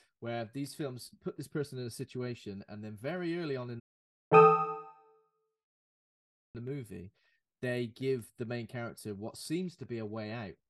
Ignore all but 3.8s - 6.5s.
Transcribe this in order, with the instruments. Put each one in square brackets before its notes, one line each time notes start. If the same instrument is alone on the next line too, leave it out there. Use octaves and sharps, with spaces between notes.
[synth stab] D#3 E3 A4 G5 D#6 E6